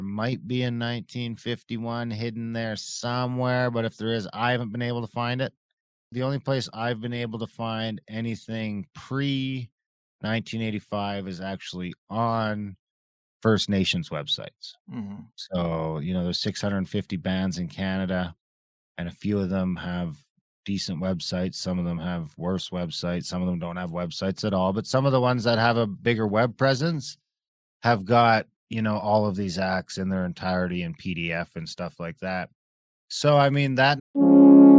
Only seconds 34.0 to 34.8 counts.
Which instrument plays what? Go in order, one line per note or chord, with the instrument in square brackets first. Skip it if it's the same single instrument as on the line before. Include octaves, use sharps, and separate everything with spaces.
[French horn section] F3 G#3 C#4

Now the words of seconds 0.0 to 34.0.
might be a 1951 hidden there somewhere, but if there is, I haven't been able to find it. The only place I've been able to find anything pre 1985 is actually on First Nations websites. Mm-hmm. So, you know, there's 650 bands in Canada, and a few of them have decent websites. Some of them have worse websites. Some of them don't have websites at all. But some of the ones that have a bigger web presence have got you know all of these acts in their entirety in pdf and stuff like that. So i mean that